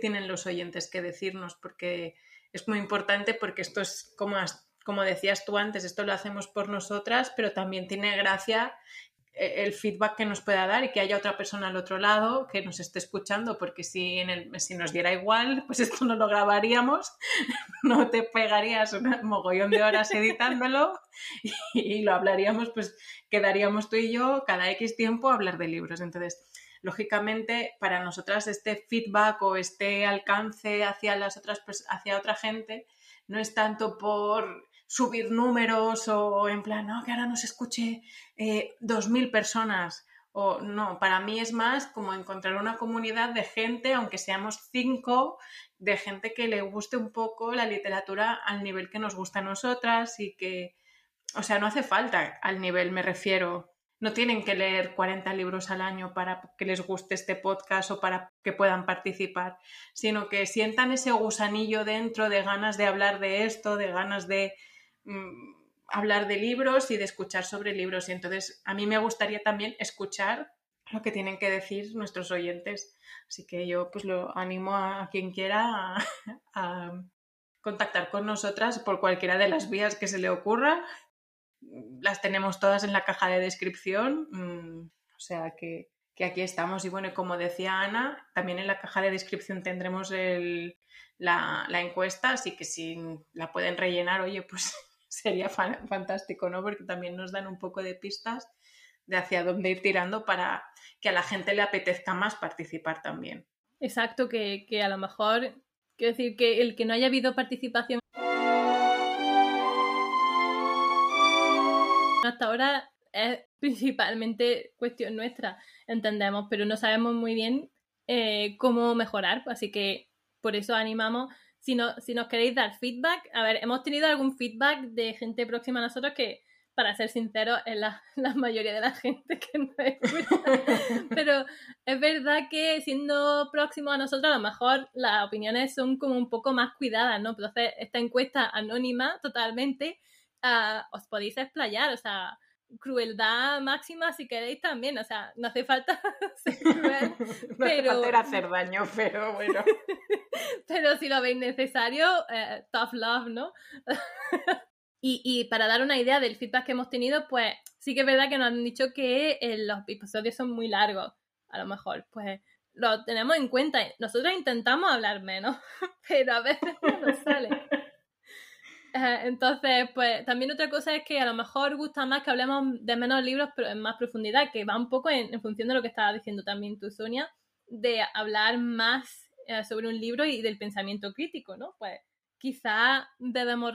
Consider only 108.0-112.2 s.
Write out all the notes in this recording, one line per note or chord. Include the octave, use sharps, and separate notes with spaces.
B3 D4 F#4 A4 F5
F#5
B3 D4 G4 G5
C6
C4 F4 A4 C6
C#6
C#4 E4 G4 D6
C#6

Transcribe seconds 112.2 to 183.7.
hasta ahora es principalmente cuestión nuestra, entendemos, pero no sabemos muy bien eh, cómo mejorar, así que por eso animamos, si, no, si nos queréis dar feedback, a ver, hemos tenido algún feedback de gente próxima a nosotros que para ser sincero, es la, mayoría de la gente que nos escucha. Pero es verdad que siendo próximo a nosotros, a lo mejor las opiniones son como un poco más cuidadas, ¿no? Entonces, esta encuesta anónima totalmente, ah, os podéis explayar, o sea, crueldad máxima si queréis también, o sea, no hace falta ser cruel, pero... No hacer daño, pero bueno. pero si lo veis necesario, eh, tough love, ¿no? Y, para dar una idea del feedback que hemos tenido, pues sí que es verdad que nos han dicho que eh, los episodios son muy largos. A lo mejor, pues lo tenemos en cuenta. Nosotros intentamos hablar menos, pero a veces no nos sale. Eh, entonces, pues también otra cosa es que a lo mejor gusta más que hablemos de menos libros, pero en más profundidad, que va un poco en, función de lo que estaba diciendo también tú, Sonia, de hablar más eh, sobre un libro y del pensamiento crítico, ¿no? Pues quizá debemos